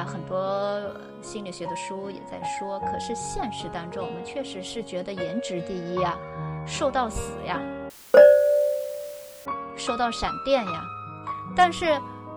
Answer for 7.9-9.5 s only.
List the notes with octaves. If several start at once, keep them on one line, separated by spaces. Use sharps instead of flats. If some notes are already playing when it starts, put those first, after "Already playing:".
C5 D5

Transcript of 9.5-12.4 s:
瘦到闪电呀！但是